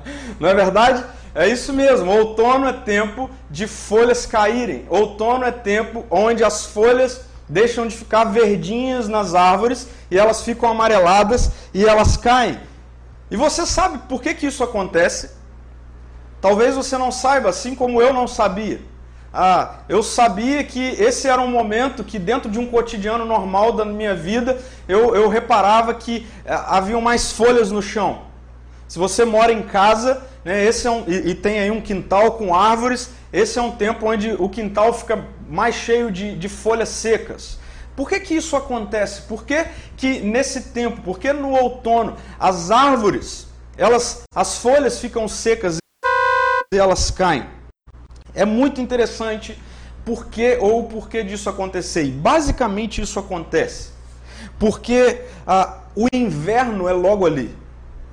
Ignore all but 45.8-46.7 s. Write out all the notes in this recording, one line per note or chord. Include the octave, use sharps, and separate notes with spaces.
B4 C5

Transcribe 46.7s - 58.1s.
e elas caem? É muito interessante por que ou o porquê disso acontecer. E basicamente isso acontece porque ah, o inverno é logo ali.